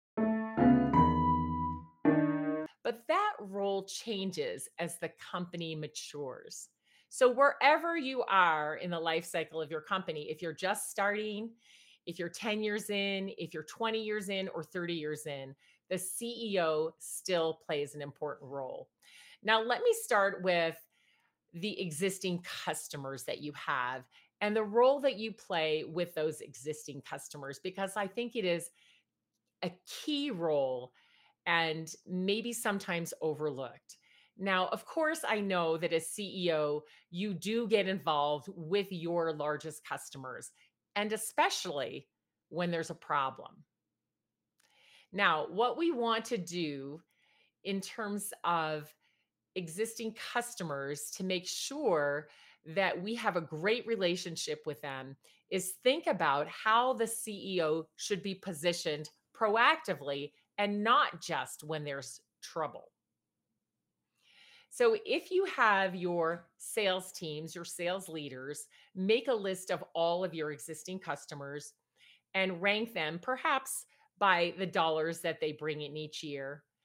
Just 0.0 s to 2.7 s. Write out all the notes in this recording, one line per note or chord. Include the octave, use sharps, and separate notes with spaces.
A3
D2 C#3 B3 F4
E2 D#3 B5
D#3 D4